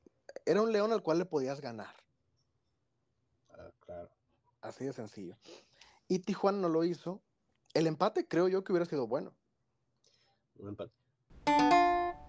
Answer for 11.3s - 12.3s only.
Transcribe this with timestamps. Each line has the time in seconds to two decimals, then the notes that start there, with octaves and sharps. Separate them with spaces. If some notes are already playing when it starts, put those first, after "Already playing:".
11.47 D4
11.59 B3
11.71 F4